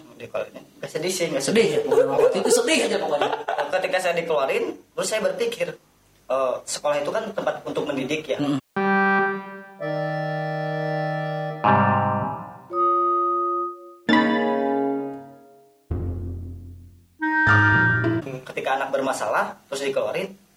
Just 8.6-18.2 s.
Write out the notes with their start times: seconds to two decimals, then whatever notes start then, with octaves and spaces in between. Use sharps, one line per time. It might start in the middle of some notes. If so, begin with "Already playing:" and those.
8.76 G3
9.81 D#3 D5 E5
11.64 G#2 C3 G3
12.70 F4 C#5 D#6
14.09 C#3 A#3 C#4 D#4 B5 A6
15.91 E1 F2
17.22 D#4
17.47 G#2 D6 F6 A6
17.72 F#2 A#2 F3
18.04 E4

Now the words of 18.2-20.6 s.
Ketika anak bermasalah terus dikeluarin